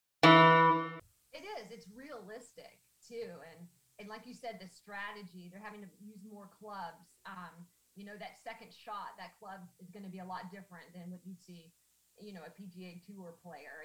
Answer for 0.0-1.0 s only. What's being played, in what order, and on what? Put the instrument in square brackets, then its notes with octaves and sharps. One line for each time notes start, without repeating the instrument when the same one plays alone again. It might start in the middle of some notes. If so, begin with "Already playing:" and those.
[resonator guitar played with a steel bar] E3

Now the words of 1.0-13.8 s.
It is. It's realistic too, and and like you said, the strategy. They're having to use more clubs. Um, you know, that second shot, that club is going to be a lot different than what you'd see, you know, a PGA Tour player.